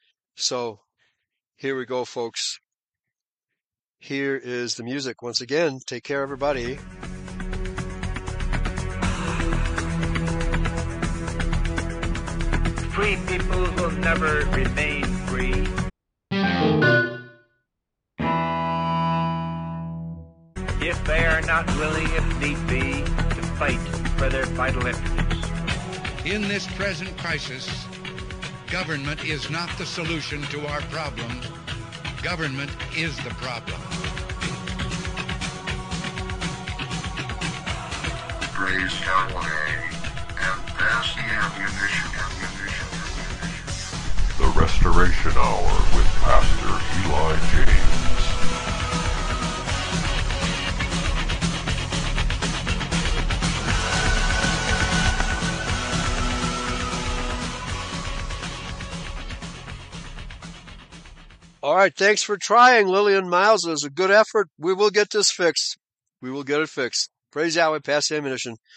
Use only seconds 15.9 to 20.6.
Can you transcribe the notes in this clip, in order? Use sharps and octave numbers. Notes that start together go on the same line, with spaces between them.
G3
F2 G5
D#3 A3 G#4
B2 F4 D5 C6 F#6
E2 E3 D4